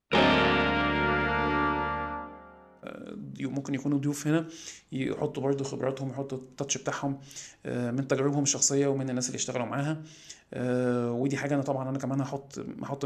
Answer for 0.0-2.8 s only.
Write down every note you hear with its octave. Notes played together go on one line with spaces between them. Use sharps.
D2 F#3 G#3 A#3 C4 D4 A#4 G#5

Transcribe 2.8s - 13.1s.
ممكن يكونوا ضيوف هنا يحطوا برضو خبراتهم يحطوا ال touch بتاعهم آه، من تجاربهم الشخصية ومن الناس اللي اشتغلوا معاها. ودي حاجة أنا طبعا أنا كمان هحط هحط